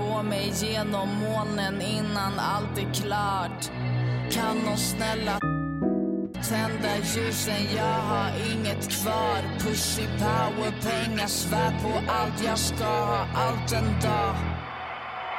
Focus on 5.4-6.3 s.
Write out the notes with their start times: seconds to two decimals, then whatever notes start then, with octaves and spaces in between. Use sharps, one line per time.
5.41 C#2 D#3 C#4 D#6 A6
5.82 G3 B3 D#4 E4 F#4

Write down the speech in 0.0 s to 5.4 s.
på mig genom molnen innan allt är klart. Kan någon snälla